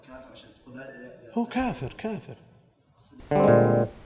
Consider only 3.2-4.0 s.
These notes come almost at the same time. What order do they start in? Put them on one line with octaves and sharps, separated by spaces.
D3 G3 C4 G#3 A#2